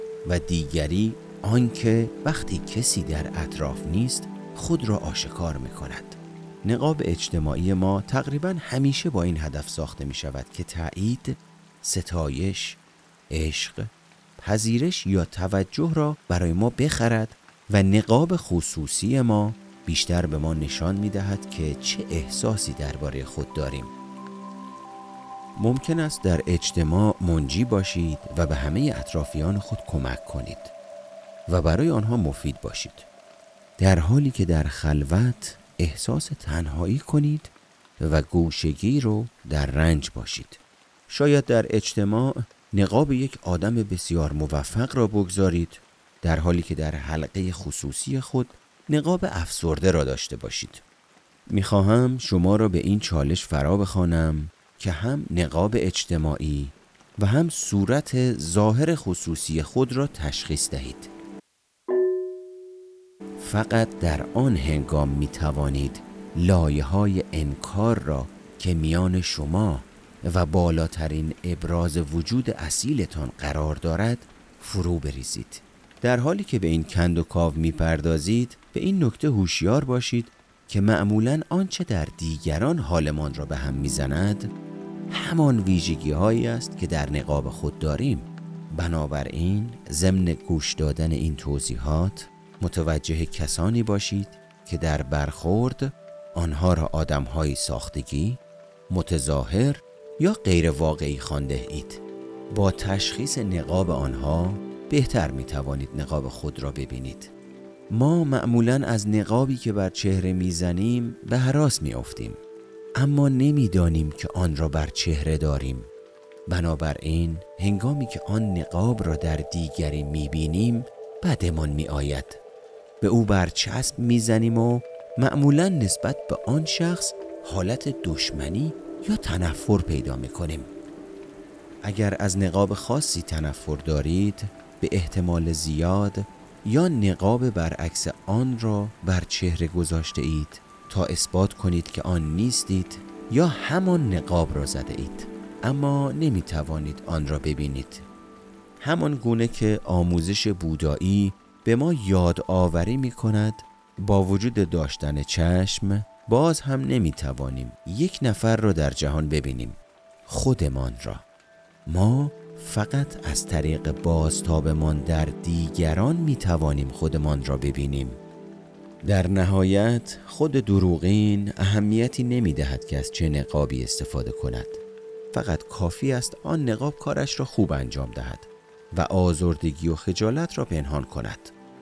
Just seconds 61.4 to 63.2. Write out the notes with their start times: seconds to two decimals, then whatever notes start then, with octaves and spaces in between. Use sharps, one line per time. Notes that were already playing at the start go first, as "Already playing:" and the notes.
61.88 F#4 D#5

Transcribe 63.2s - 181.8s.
فقط در آن هنگام می توانید لایه های انکار را که میان شما و بالاترین ابراز وجود اصیلتان قرار دارد فرو بریزید. در حالی که به این کند و کاو می‌پردازید به این نکته هوشیار باشید که معمولا آنچه در دیگران حالمان را به هم می‌زند همان ویژگی هایی است که در نقاب خود داریم. بنابراین ضمن گوش دادن این توضیحات متوجه کسانی باشید که در برخورد آنها را آدمهایی ساختگی متظاهر یا غیر واقعی خانده اید با تشخیص نقاب آنها بهتر می توانید نقاب خود را ببینید. ما معمولا از نقابی که بر چهره می‌زنیم به حراس می افتیم. اما نمی‌دانیم که آن را بر چهره داریم. بنابراین هنگامی که آن نقاب را در دیگری می‌بینیم بدمان می آید به او برچسب می‌زنیم و معمولا نسبت به آن شخص حالت دشمنی یا تنفر پیدا می کنیم اگر از نقاب خاصی تنفر دارید به احتمال زیاد یا نقاب برعکس آن را بر چهره گذاشته اید تا اثبات کنید که آن نیستید یا همان نقاب را زده اید. اما نمی توانید آن را ببینید. همان گونه که آموزش بودایی به ما یاد آوری می کند با وجود داشتن چشم باز هم نمی توانیم یک نفر را در جهان ببینیم. خودمان را. ما فقط از طریق بازتابمان در دیگران می توانیم خودمان را ببینیم. در نهایت خود دروغین اهمیتی نمی دهد که از چه نقابی استفاده کند. فقط کافی است آن نقاب کارش را خوب انجام دهد و آزردگی و خجالت را پنهان کند.